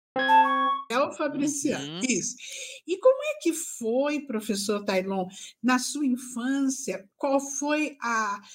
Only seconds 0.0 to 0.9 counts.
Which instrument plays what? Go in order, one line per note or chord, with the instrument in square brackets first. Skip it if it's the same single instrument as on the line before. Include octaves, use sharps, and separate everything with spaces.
[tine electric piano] C4 G#6
[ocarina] A5
C#6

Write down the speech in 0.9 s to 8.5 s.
Coronel Fabriciano, uhum. isso. E como é que foi, professor Tailon, na sua infância? Qual foi a,